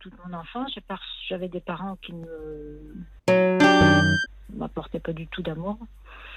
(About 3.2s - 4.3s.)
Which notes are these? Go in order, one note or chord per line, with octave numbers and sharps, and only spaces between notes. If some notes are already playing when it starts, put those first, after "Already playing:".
F#3
D4 G4 G6
F#2 D#3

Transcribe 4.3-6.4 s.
m'apportaient pas du tout d'amour.